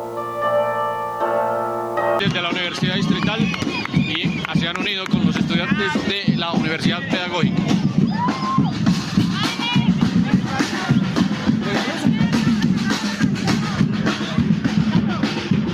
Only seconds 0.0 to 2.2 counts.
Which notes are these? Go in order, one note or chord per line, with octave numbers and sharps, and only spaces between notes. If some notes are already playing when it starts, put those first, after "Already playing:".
Already playing: A#2 F3 A3
D5
A#2 F3 A3 D5
A#2 F3 A3
A#2 F3 A3 D#5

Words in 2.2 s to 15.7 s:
desde la Universidad Distrital y se han unido con los estudiantes de la Universidad Pedagógica.